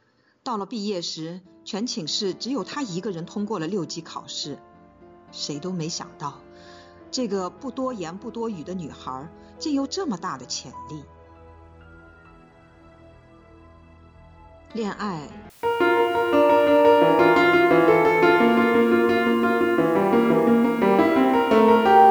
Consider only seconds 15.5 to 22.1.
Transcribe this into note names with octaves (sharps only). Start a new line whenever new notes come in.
A#4
F4
A#4
A#4
D4
A#4
D4
A#4
E3
F4
F4
F4
E3
A4
A4
F4
A#3
F4
A#3
F4
F4
A#3
F4
F4
E3
G3
A#3
E3
A#3
A#3
G3
E4
C4
A#4
A3
A#4
G4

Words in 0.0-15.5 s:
到了毕业时，全寝室只有他一个人通过了六级考试。谁都没想到，这个不多言不多语的女孩竟有这么大的潜力。恋爱